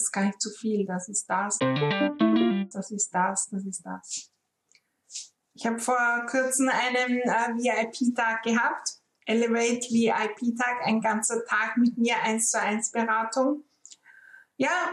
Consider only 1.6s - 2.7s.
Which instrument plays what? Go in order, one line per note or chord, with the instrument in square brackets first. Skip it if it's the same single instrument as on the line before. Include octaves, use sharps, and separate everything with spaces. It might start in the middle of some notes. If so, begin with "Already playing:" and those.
[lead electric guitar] C3 [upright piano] C5
[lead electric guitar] D3
[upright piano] A4
[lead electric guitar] G3
[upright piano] D4
[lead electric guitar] A3 [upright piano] E4
[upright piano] E4
[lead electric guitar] A#3 [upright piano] F4
[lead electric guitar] G3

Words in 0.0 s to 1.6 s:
das gar nicht zu viel. Das ist das,